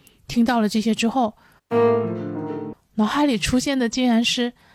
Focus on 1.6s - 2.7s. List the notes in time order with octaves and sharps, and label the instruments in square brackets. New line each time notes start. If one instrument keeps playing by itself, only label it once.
[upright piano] A2 [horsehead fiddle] A#3
[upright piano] A3
F3
D3
D#3
A3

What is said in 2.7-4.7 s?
脑海里出现的竟然是，